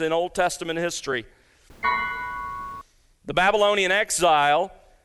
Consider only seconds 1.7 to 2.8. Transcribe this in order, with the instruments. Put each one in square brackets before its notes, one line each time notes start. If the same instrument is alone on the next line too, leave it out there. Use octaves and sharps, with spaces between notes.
[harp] B5 C#6 F#6 A#6 C7